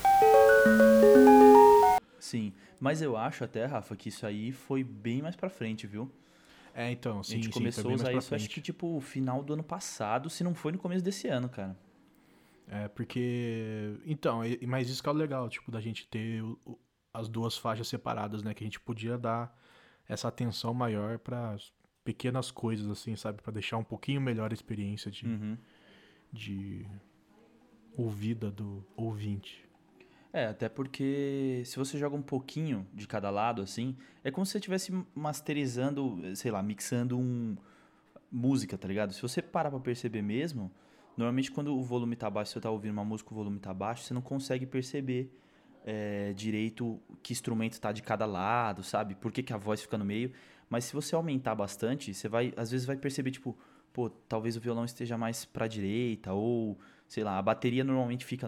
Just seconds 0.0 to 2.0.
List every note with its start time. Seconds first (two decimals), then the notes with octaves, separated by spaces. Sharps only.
0.05 G5
0.22 A4
0.34 C#5
0.49 F#6
0.66 A3
0.80 C#5
1.03 G#4
1.15 C4
1.27 G#5
1.41 G#4
1.55 A#5
1.83 F#5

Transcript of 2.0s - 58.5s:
Sim, mas eu acho até, Rafa, que isso aí foi bem mais pra frente, viu? É, então, sim, a gente sim, começou a usar isso, acho frente. que tipo, final do ano passado, se não foi no começo desse ano, cara. É, porque. Então, mas isso que é o legal, tipo, da gente ter as duas faixas separadas, né? Que a gente podia dar essa atenção maior para pequenas coisas, assim, sabe? Pra deixar um pouquinho melhor a experiência de, Uhum. de ouvida do ouvinte. É, até porque se você joga um pouquinho de cada lado, assim, é como se você estivesse masterizando, sei lá, mixando um música, tá ligado? Se você parar pra perceber mesmo, normalmente quando o volume tá baixo, você tá ouvindo uma música, o volume tá baixo, você não consegue perceber é, direito que instrumento tá de cada lado, sabe? Por que, que a voz fica no meio. Mas se você aumentar bastante, você vai, às vezes vai perceber, tipo, pô, talvez o violão esteja mais pra direita, ou, sei lá, a bateria normalmente fica